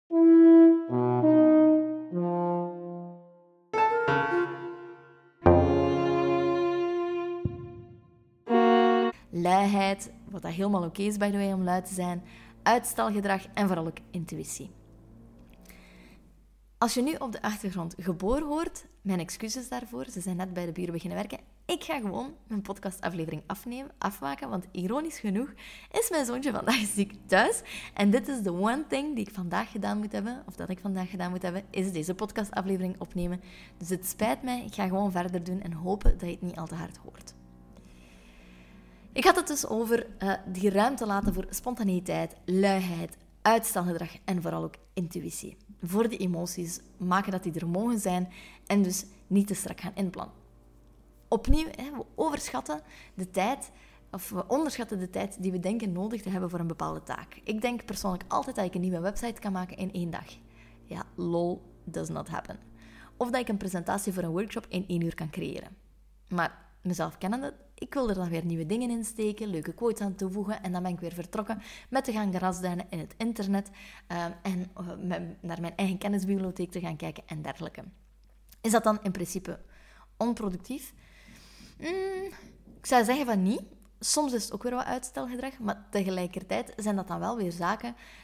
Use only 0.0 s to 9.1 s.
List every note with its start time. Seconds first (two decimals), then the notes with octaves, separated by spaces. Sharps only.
0.12 E4
0.89 B2
1.22 D#4
2.12 F3
3.73 A4 A5
3.90 A#4
4.08 C#3
4.30 F4
5.46 F2 C#3 F4 G5
8.48 A#3 F#4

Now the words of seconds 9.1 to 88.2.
luiheid, wat dat helemaal oké is, by the way, om lui te zijn, uitstelgedrag en vooral ook intuïtie. Als je nu op de achtergrond geboren hoort, mijn excuses daarvoor. Ze zijn net bij de buren beginnen werken. Ik ga gewoon mijn podcastaflevering afnemen, afmaken, want ironisch genoeg is mijn zoontje vandaag ziek thuis. En dit is de one thing die ik vandaag gedaan moet hebben, of dat ik vandaag gedaan moet hebben, is deze podcastaflevering opnemen. Dus het spijt mij, ik ga gewoon verder doen en hopen dat je het niet al te hard hoort. Ik had het dus over uh, die ruimte laten voor spontaneiteit, luiheid, uitstelgedrag en vooral ook intuïtie. Voor die emoties, maken dat die er mogen zijn en dus niet te strak gaan inplannen. Opnieuw, we overschatten de tijd, of we onderschatten de tijd die we denken nodig te hebben voor een bepaalde taak. Ik denk persoonlijk altijd dat ik een nieuwe website kan maken in één dag. Ja, lol, does not happen. Of dat ik een presentatie voor een workshop in één uur kan creëren. Maar mezelf kennende, ik wil er dan weer nieuwe dingen in steken, leuke quotes aan toevoegen en dan ben ik weer vertrokken met te gaan grasduinen in het internet ehm, en uh, naar mijn eigen kennisbibliotheek te gaan kijken en dergelijke. Is dat dan in principe onproductief? Mm, ik zou zeggen van niet. Soms is het ook weer wat uitstelgedrag, maar tegelijkertijd zijn dat dan wel weer zaken,